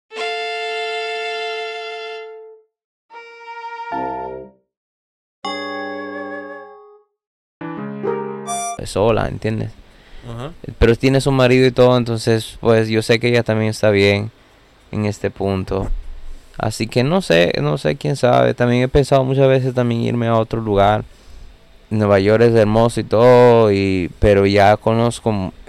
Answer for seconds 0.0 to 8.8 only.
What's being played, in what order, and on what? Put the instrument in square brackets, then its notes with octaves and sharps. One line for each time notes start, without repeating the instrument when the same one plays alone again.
[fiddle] A4 F5
[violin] A#4
[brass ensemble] C2 [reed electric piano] F5 A5
[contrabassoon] G2 [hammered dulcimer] G#4 [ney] C#5 [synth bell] G5 C#6
[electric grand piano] E3 D4
C#3 G#3
[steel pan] G4 G#4 A#4
[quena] F5 [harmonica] D6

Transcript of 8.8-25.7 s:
es sola, ¿entiendes? Pero tiene su marido y todo, entonces pues yo sé que ella también está bien en este punto. Así que no sé, no sé quién sabe. También he pensado muchas veces también irme a otro lugar. Nueva York es hermoso y todo, y, pero ya conozco